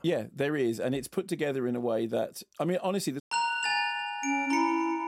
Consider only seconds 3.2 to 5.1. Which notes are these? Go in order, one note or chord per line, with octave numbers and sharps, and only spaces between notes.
A#5 F#6 F7
G#5 A6 F7
C#4 D7
E4 A#5 C#7